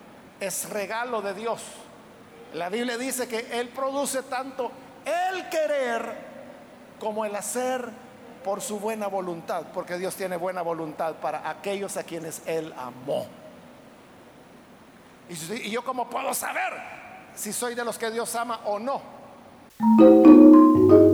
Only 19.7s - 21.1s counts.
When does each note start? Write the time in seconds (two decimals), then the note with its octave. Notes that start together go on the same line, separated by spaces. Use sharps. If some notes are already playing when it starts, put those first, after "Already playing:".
19.80 A3 A#5
19.99 E4 G4 C5 F#5
20.24 B3 D#4 F4 A4 C#5
20.53 C6
20.75 G2 F#4
20.89 E4 G#4 D#5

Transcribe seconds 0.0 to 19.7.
es regalo de Dios. La Biblia dice que Él produce tanto el querer como el hacer por su buena voluntad, porque Dios tiene buena voluntad para aquellos a quienes Él amó. Y, yo como puedo saber si soy de los que Dios ama o no.